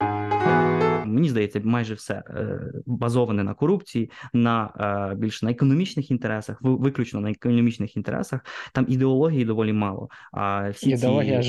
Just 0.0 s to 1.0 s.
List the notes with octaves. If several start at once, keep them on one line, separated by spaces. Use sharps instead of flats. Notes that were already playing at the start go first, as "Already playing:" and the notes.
G#2 G#4
G#4
F#4
E3 B3 G#4
F#4
A4